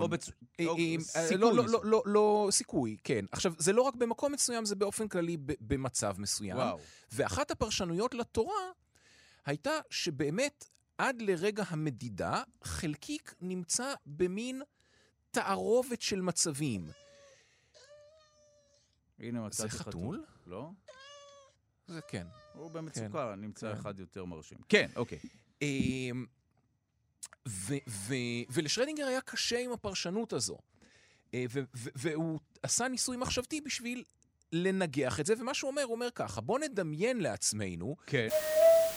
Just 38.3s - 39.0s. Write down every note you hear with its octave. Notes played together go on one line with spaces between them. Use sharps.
D#5
E5